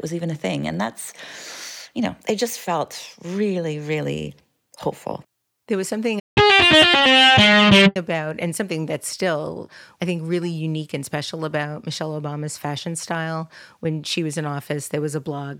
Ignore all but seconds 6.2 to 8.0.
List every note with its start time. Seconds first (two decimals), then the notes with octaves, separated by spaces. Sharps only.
6.39 G#4
6.51 G4
6.61 F4
6.73 D#4
6.83 F4
6.95 C#4
7.06 C4
7.38 G#3
7.71 G3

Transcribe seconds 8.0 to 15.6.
about, and something that's still, I think, really unique and special about Michelle Obama's fashion style. When she was in office, there was a blog